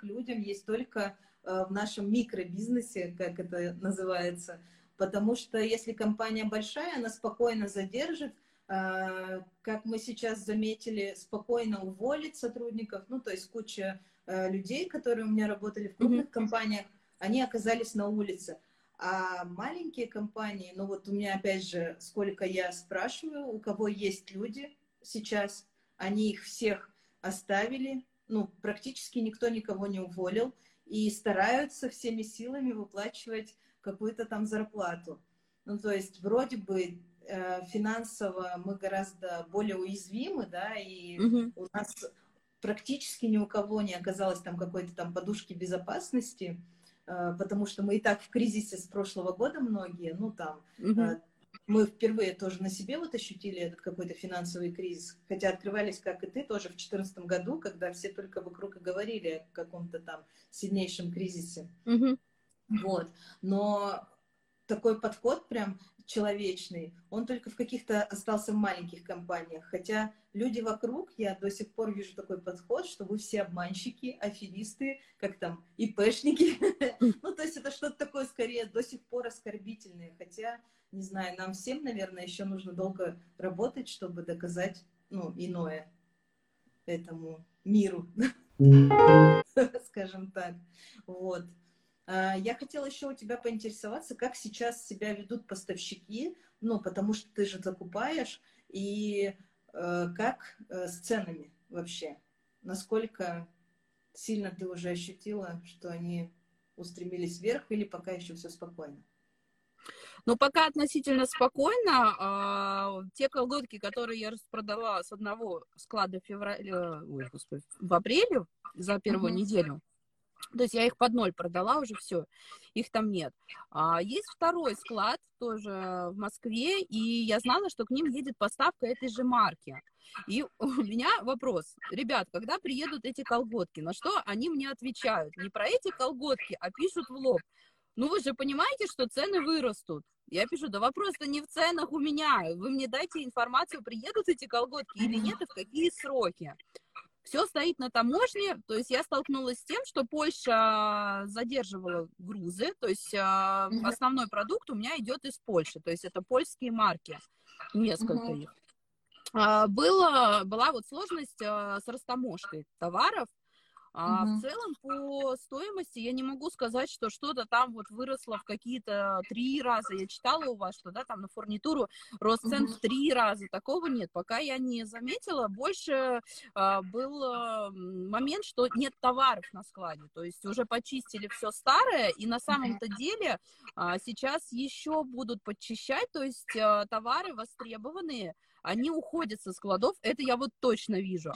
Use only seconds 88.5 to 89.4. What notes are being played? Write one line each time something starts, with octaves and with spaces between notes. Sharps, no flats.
C#3
G#4
A#4
D#3 C5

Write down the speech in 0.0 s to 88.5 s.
людям есть только э, в нашем микробизнесе, как это называется, потому что если компания большая, она спокойно задержит, как мы сейчас заметили, спокойно уволить сотрудников. Ну, то есть куча э, людей, которые у меня работали в крупных mm-hmm. компаниях, они оказались на улице. А маленькие компании, ну вот у меня опять же, сколько я спрашиваю, у кого есть люди сейчас, они их всех оставили, ну, практически никто никого не уволил, и стараются всеми силами выплачивать какую-то там зарплату. Ну, то есть вроде бы Э, финансово мы гораздо более уязвимы, да, и угу. у нас практически ни у кого не оказалось там какой-то там подушки безопасности, э, потому что мы и так в кризисе с прошлого года многие, ну там, угу. мы впервые тоже на себе вот ощутили этот какой-то финансовый кризис, хотя открывались, как и ты, тоже в 2014 году, когда все только вокруг и говорили о каком-то там сильнейшем кризисе. Угу. Вот. Но такой подход прям человечный, он только в каких-то остался в маленьких компаниях. Хотя люди вокруг, я до сих пор вижу такой подход, что вы все обманщики, аферисты, как там, ИПшники. Ну, то есть это что-то такое скорее до сих пор оскорбительное. Хотя, не знаю, нам всем, наверное, еще нужно долго работать, чтобы доказать, ну, иное этому миру,